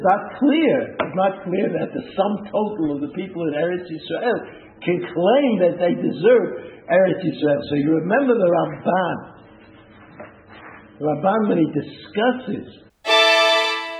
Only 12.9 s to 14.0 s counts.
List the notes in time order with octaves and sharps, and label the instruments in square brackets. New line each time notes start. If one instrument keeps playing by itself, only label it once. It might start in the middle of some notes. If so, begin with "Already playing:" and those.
[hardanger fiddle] E4 E5 [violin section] A4 A5 D6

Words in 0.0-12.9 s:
not clear, it's not clear that the sum total of the people in Eretz Yisrael can claim that they deserve Eretz Yisrael. So you remember the Ramban. The Ramban, when he discusses,